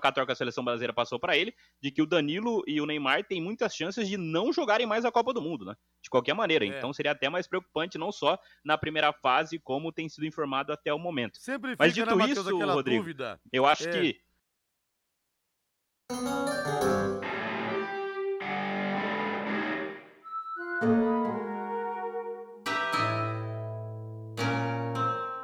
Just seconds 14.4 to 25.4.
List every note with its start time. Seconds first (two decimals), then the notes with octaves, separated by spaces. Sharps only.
16.10 B3 C6
16.26 C#4 D#6
16.47 D5 G5
16.65 D3 G#4
16.81 G2 C4 G4 G#5 C#6
17.24 A2 F#3 G4 A5
17.68 G4
18.42 D3 G3 G4 F#5
18.96 G#3 D4 A4 B4 D5 F5
19.47 D4 D#4 F#4 G4 A#4 C#5
20.22 E6
20.56 F4 F#6
20.81 A#3 A4 C#5 D#5
20.98 B5 D#6
21.25 G#3 F#4 A#4
22.66 G4 B4 E5 A#5
22.93 A2 E4 D#5
24.37 A#2 C#4 A#4
24.95 C4